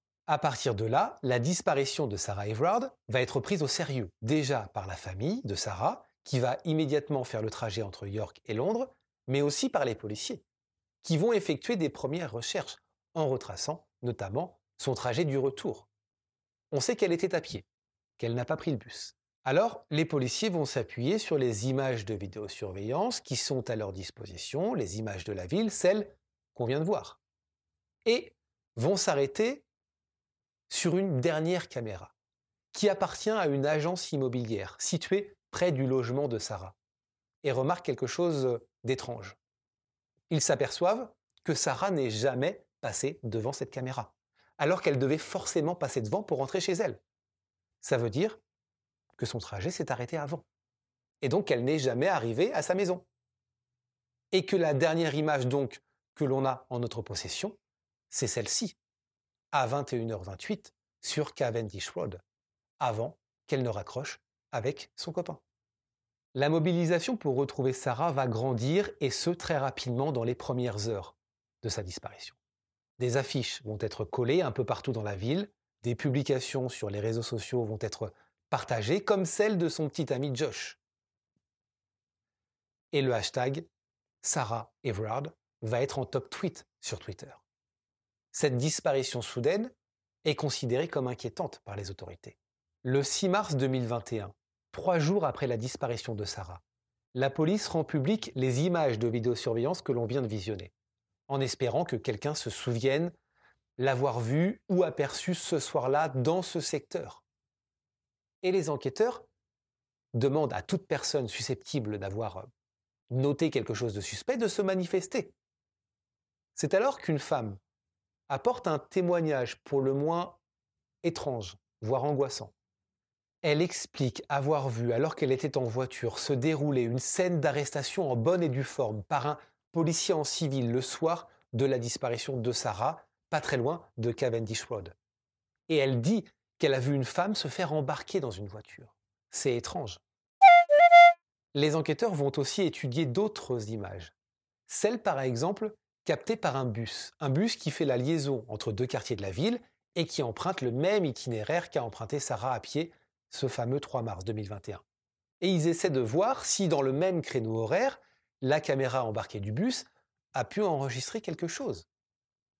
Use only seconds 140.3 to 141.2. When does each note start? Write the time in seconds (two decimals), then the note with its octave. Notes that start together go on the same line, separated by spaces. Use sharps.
140.42 G5
140.48 F5
140.70 D5
140.80 F5
140.90 F5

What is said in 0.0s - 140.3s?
À partir de là, la disparition de Sarah Everard va être prise au sérieux, déjà par la famille de Sarah, qui va immédiatement faire le trajet entre York et Londres, mais aussi par les policiers, qui vont effectuer des premières recherches en retraçant notamment son trajet du retour. On sait qu'elle était à pied, qu'elle n'a pas pris le bus. Alors, les policiers vont s'appuyer sur les images de vidéosurveillance qui sont à leur disposition, les images de la ville, celles qu'on vient de voir. Et vont s'arrêter sur une dernière caméra, qui appartient à une agence immobilière située près du logement de Sarah, et remarquent quelque chose d'étrange. Ils s'aperçoivent que Sarah n'est jamais passée devant cette caméra, alors qu'elle devait forcément passer devant pour rentrer chez elle. Ça veut dire que son trajet s'est arrêté avant, et donc qu'elle n'est jamais arrivée à sa maison. Et que la dernière image donc que l'on a en notre possession, c'est celle-ci, à 21h28 sur Cavendish Road, avant qu'elle ne raccroche avec son copain. La mobilisation pour retrouver Sarah va grandir et ce très rapidement dans les premières heures de sa disparition. Des affiches vont être collées un peu partout dans la ville, des publications sur les réseaux sociaux vont être partagées, comme celle de son petit ami Josh. Et le hashtag Sarah Everard va être en top tweet sur Twitter. Cette disparition soudaine est considérée comme inquiétante par les autorités. Le 6 mars 2021, trois jours après la disparition de Sarah, la police rend public les images de vidéosurveillance que l'on vient de visionner, en espérant que quelqu'un se souvienne l'avoir vue ou aperçue ce soir-là dans ce secteur. Et les enquêteurs demandent à toute personne susceptible d'avoir noté quelque chose de suspect de se manifester. C'est alors qu'une femme apporte un témoignage pour le moins étrange, voire angoissant. Elle explique avoir vu, alors qu'elle était en voiture, se dérouler une scène d'arrestation en bonne et due forme par un policier en civil le soir de la disparition de Sarah, pas très loin de Cavendish Road. Et elle dit qu'elle a vu une femme se faire embarquer dans une voiture. C'est étrange.